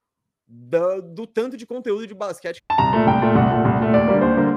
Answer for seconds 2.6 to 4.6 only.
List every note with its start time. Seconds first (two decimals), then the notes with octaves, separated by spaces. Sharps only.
2.70 A5
2.78 C2 A#5
2.93 A#2 A3
3.07 C2 G5
3.22 A#2 A3
3.35 C2 F#5
3.51 A#2 A3
3.65 C2
3.79 A#2 A3
3.94 D#2 D5
4.08 D3 G3 A#3
4.21 D#2 C5
4.37 D3 G3 A#3